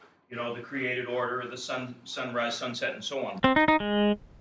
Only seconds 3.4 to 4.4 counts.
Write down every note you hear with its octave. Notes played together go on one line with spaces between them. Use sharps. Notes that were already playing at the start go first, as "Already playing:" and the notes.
C4
D#4
D#4
G#3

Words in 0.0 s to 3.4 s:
you know, the created order, the sun, sunrise, sunset, and so on.